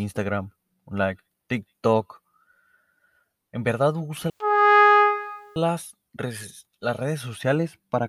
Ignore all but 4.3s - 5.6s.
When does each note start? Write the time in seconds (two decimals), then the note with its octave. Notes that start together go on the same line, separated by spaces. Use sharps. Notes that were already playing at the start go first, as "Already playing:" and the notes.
4.43 G#4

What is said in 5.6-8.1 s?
las, las redes sociales para